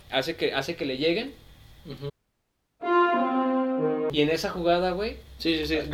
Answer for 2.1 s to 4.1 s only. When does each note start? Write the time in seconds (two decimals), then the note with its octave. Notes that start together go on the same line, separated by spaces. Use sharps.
2.84 F4
3.17 C4
3.79 D#3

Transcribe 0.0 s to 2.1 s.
Hace que, hace que le lleguen Ujú.